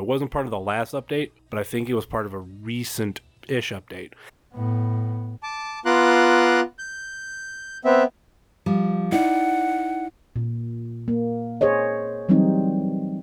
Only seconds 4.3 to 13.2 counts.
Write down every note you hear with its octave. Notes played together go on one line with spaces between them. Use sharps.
A2 B3
A5 D6
B3 F4 A#5 C6 D6 F#6
G6
B3 C4 E5
F3 G3
D#4 E4 D5 F#5
A#2
A#3
G#4 C5 C#5 D#5
E3 F#3 G3 C4 D#4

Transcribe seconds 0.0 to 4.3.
It wasn't part of the last update, but I think it was part of a recent ish update.